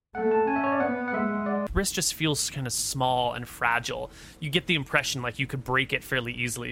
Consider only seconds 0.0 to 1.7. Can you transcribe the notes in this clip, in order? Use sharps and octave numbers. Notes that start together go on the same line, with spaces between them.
A3 F#5
A5
C#4 G#5
E5
C#5
D5
B3 F#5
F#5
G#3 E5
D5